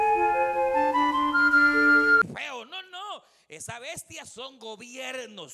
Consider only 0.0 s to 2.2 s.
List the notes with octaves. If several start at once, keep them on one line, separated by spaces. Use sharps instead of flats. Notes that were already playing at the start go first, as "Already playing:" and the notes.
Already playing: A4 G#5
F4
C5
C5
D4 A5
D4 B5
D4 C6
D4 F6
D4 F6
A4
A4